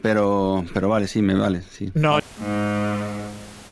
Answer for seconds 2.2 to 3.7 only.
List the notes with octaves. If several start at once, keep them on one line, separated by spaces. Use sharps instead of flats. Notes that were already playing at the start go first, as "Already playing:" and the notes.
G#2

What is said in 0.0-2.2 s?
pero, pero vale, sí, me vale. Sí. No,